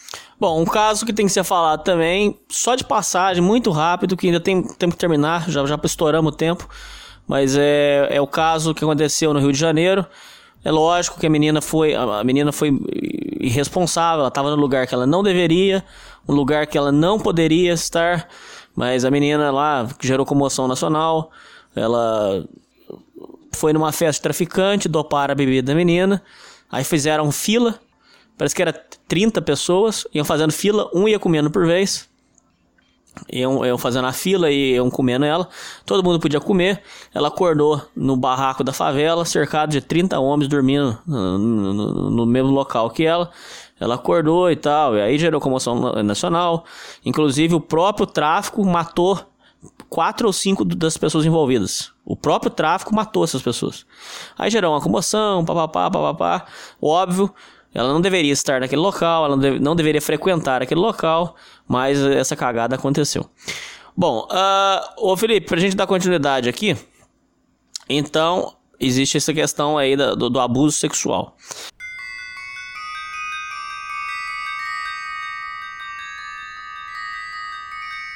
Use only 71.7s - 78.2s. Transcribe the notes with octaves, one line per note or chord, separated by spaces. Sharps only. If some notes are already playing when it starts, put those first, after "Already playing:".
F#6 C7
C#6 B6
F#6
C#6 C#7
F#6
D#6 D7
G6
D#6 D#7
G6
D6 D7
G6
D6 C#7
G6 B6
D#6 C#7
G6 C#7
A#6
D#6 B6
G6
D#6
G6
D#6
G6
D6 G6
G6 G#6
D6 A6
G6
D#6
G6
B6
D#6 A#6
G6 B6
D#6 A#6
G6
D#6 C#7
D7
G6 C#7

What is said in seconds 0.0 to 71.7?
Bom, um caso que tem que ser falado também, só de passagem, muito rápido, que ainda tem, tem que terminar, já, já estouramos o tempo, mas é, é o caso que aconteceu no Rio de Janeiro. É lógico que a menina foi, a menina foi irresponsável, ela estava no lugar que ela não deveria, um lugar que ela não poderia estar, mas a menina lá gerou comoção nacional, ela foi numa festa de traficante, doparam a bebida da menina, aí fizeram fila, parece que era 30 pessoas, iam fazendo fila, um ia comendo por vez, iam, iam fazendo a fila e iam comendo ela, todo mundo podia comer, ela acordou no barraco da favela, cercado de 30 homens dormindo no, no- no mesmo local que ela, ela acordou e tal, e aí gerou comoção na- nacional, inclusive o próprio tráfico matou quatro ou cinco das pessoas envolvidas. O próprio tráfico matou essas pessoas. Aí gerou uma comoção, papapá, papapá. Óbvio, ela não deveria estar naquele local, ela não, deve- não deveria frequentar aquele local, mas essa cagada aconteceu. Bom, ah, ô Felipe, pra gente dar continuidade aqui, então existe essa questão aí do, do abuso sexual.